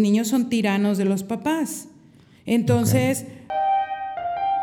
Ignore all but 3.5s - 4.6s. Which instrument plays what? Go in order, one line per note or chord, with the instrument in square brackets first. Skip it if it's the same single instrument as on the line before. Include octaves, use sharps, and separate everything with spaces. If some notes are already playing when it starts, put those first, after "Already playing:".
Already playing: [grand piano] D#5 [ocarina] G5
[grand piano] F5
G5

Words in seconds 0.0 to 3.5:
niños son tiranos de los papás. Entonces,